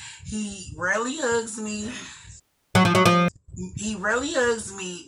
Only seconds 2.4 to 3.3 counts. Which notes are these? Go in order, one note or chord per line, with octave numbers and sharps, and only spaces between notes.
F#3
F3
F#3
F3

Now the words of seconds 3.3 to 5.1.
He rarely hugs me.